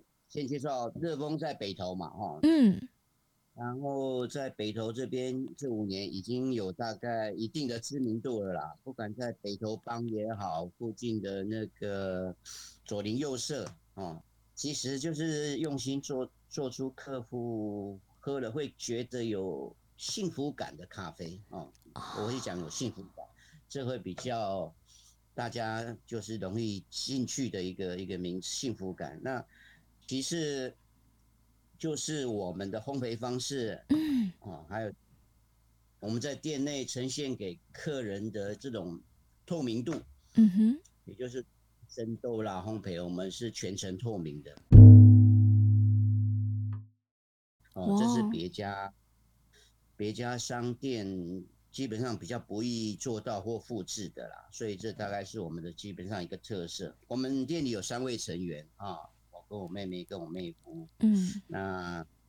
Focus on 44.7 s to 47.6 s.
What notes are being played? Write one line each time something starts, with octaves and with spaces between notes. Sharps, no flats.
G#2 B3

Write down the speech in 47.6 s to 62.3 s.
哦，这是别家别家商店基本上比较不易做到或复制的啦，所以这大概是我们的基本上一个特色。我们店里有三位成员啊，我跟我妹妹跟我妹夫，嗯，那